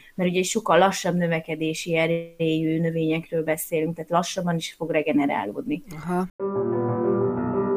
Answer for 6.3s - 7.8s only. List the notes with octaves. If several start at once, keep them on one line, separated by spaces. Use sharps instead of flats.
G3
A#2
B3
A#2
G3
B1
B1
G3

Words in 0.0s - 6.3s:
mert ugye sokkal lassabb növekedési erejű növényekről beszélünk, tehát lassabban is fog regenerálódni. Uh-huh.